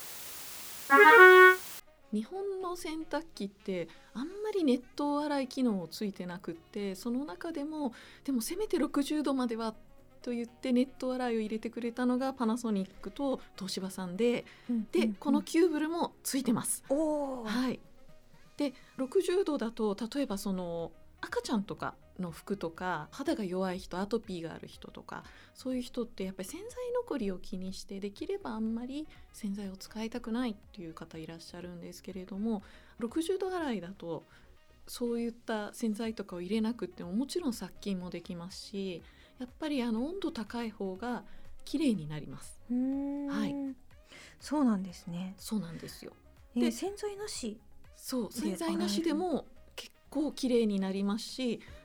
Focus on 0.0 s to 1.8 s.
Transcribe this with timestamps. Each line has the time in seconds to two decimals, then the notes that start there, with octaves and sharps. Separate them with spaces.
0.91 C#4
0.98 G#4
1.04 D#4
1.11 A#4
1.18 F#4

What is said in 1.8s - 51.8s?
日本の洗濯機ってあんまり熱湯洗い機能ついてなくってその中でもでもせめて60度までは と言ってネット洗いを入れてくれたのがパナソニックと東芝さんで、で、このキューブルもついてます。はい、で60度だと例えばその赤ちゃんとかの服とか肌が弱い人アトピーがある人とか そういう人ってやっぱり洗剤残りを気にしてできればあんまり洗剤を使いたくないっていう方いらっしゃるんですけれども 60度洗いだと そういった洗剤とかを入れなくてももちろん殺菌もできますしやっぱりあの温度高い方が綺麗になります。はい。そうなんですね。そうなんですよ。で洗剤なし？そう洗剤なしでも結構綺麗になりますし